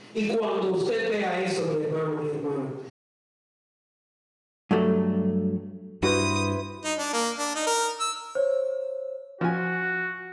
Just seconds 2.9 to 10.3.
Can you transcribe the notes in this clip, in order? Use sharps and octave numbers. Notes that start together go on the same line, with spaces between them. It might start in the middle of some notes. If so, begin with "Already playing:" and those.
G2 F#3 A3
G2 E4 F#4 B4 C5 D#6
D#4
D4
A#3
D4
D#4
A#4
E6
C5 C#5
F3 F#4 G#5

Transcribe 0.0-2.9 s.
Y cuando usted vea eso, mi hermano, mi hermano,